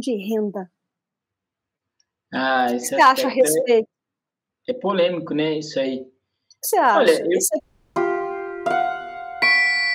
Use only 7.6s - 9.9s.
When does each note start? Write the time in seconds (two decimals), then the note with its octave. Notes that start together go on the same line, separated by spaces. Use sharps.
7.96 F4 G4
8.66 F5 F#5
9.42 C#6 B6 D7